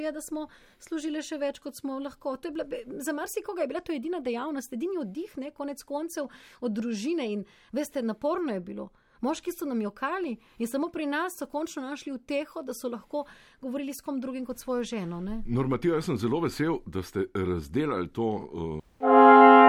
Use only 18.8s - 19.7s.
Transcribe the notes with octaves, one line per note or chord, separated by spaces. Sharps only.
C4 G#4 F5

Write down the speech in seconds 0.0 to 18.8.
Je, da smo služili še več, kot smo lahko. Bila, za marsikoga je bila to edina dejavnost, edini oddih, ne, konec koncev od družine in veste, naporno je bilo. Moški so nam jokali in samo pri nas so končno našli uteho, da so lahko govorili s kom drugim kot svojo ženo. Ne? Normativa, jaz sem zelo vesel, da ste razdelali to uh,